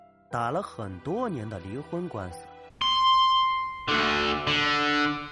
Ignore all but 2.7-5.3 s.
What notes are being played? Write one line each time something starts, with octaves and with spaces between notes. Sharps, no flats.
C6
D2 D3
D3